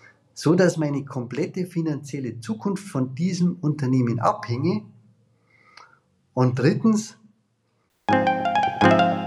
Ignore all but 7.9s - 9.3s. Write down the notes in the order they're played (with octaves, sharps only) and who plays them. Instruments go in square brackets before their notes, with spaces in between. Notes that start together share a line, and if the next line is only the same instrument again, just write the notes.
[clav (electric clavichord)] G#2 F3 C4 G#5
G5
F5
G#5
G5
G#2 F3 C4 G#5
E5
F5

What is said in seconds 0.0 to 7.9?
so dass meine komplette finanzielle Zukunft von diesem Unternehmen abhänge. Und drittens,